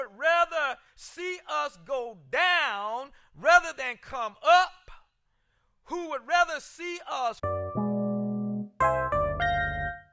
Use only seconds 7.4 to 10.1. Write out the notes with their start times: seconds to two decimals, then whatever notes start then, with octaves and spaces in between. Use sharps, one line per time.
7.43 F#2 D5
7.75 B2 G#3
8.80 C2 C5 E5 G#5
9.12 F#1 D2 D5
9.40 F5 G6 A#6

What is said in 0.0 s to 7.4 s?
would rather see us go down rather than come up, who would rather see us